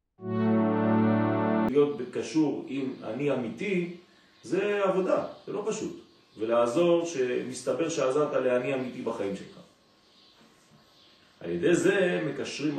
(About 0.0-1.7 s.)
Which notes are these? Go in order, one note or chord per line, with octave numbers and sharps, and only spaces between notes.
A2 F#3 A3 F#4
D4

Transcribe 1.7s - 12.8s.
להיות קשור עם עני אמיתי, זה עבודה, זה לא פשוט. ולעזור שמסתבר שעזרת לעני אמיתי בחיים שלך. על ידי זה מקשרים